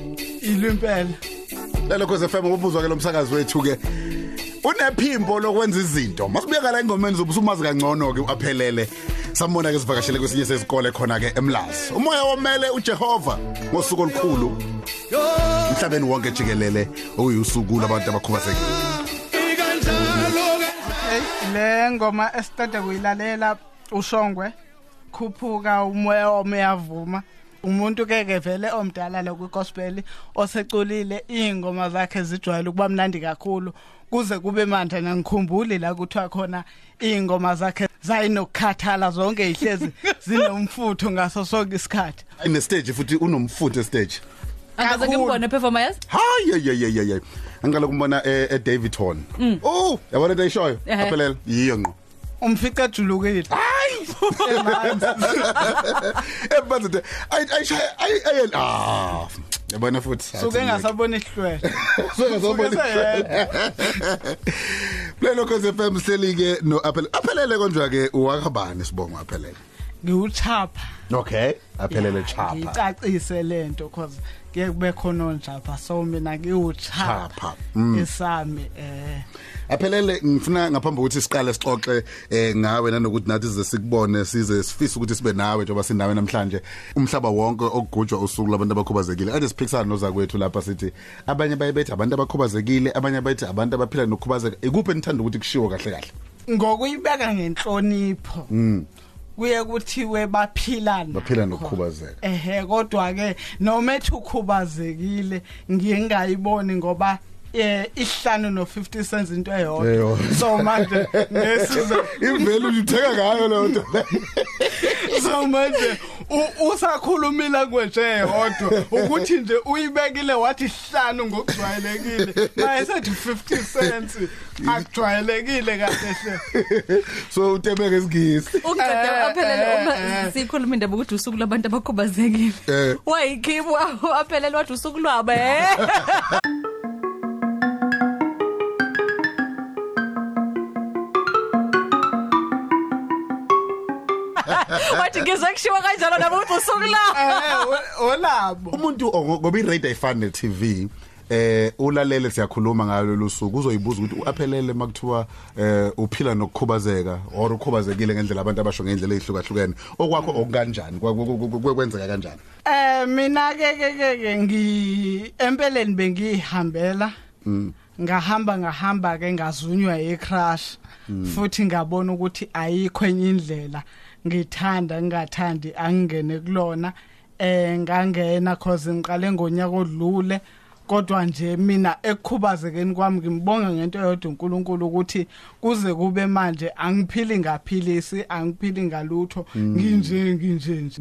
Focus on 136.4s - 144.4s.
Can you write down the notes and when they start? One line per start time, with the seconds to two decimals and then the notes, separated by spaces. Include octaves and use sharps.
136.44 D4 A6
136.64 A4
136.84 A#3
137.03 F#4
137.23 A#3
137.42 A#3
137.62 B3 A6
137.82 B3
137.92 G#6
138.01 B3
138.21 D#4
138.40 G#4
138.60 G#4
138.80 C4 G6
138.95 G#4 G#6
139.09 G#6
139.19 D#4
139.24 A6
139.38 C4 G#6
139.58 C4
139.77 G#4
139.97 A#3 G6
140.17 A#3
140.37 A#3
140.56 F4
140.76 A#3
140.95 F4
141.15 F#4 D6
141.27 F6
141.34 A4 E6
141.53 A#3
141.73 F#4 F#6
141.92 C#4 D#6
142.03 E6
142.13 A#3
142.32 E4 D6
142.52 C4
142.71 E4
142.92 C4
143.10 E4
143.30 C4
143.50 G4 C#6
143.70 G4
143.89 C#4
144.09 G4 D6